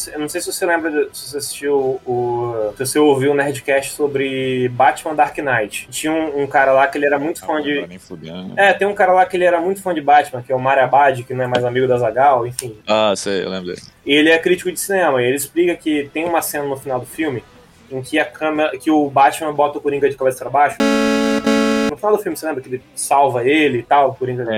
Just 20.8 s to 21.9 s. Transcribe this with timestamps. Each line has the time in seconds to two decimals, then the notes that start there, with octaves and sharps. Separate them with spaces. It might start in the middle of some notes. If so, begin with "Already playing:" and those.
Already playing: A3 C#4
21.45 A3 C#4